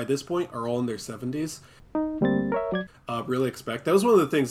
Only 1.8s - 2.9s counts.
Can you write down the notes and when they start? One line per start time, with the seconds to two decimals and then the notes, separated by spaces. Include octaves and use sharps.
1.95 D#4
2.21 D2 G3 A#3 C4 A6
2.52 A#4 C#5 E5
2.72 F#3 D5 G#6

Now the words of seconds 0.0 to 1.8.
this point are all in their seventies,